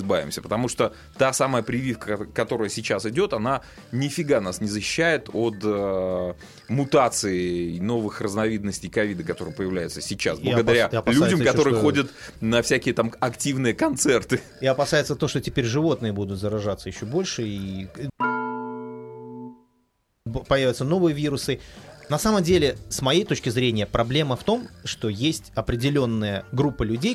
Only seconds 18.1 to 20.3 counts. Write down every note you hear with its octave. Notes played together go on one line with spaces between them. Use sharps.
B2 A4 B5 E6 F6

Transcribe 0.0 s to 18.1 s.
избавимся, потому что та самая прививка, которая сейчас идет, она нифига нас не защищает от э, мутаций новых разновидностей ковида, которые появляются сейчас, благодаря опас- людям, еще, которые что- ходят на всякие там активные концерты. И опасается то, что теперь животные будут заражаться еще больше, и